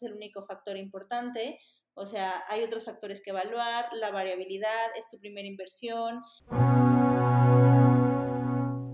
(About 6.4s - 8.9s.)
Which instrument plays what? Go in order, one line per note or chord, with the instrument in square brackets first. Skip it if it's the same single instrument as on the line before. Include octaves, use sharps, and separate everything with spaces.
[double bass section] B2 B3 C#4